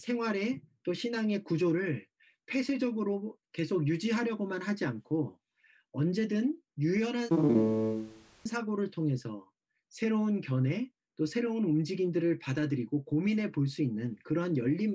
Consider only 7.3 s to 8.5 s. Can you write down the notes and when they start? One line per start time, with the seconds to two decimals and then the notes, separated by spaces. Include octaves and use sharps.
7.31 E3
7.37 D#3
7.43 D3
7.49 A#2
7.55 A2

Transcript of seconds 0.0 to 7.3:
생활의 또 신앙의 구조를 폐쇄적으로 계속 유지하려고만 하지 않고 언제든 유연한